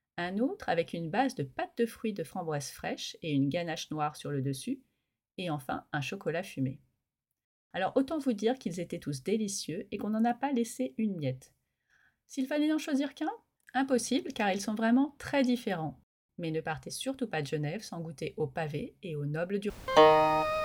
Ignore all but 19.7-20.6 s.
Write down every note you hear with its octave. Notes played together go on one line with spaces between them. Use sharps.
C5
D#3 D#5